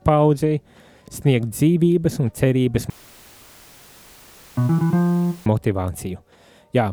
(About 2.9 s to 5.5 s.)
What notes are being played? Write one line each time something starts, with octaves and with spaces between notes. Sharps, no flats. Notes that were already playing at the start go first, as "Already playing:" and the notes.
B2
E3
E3
F3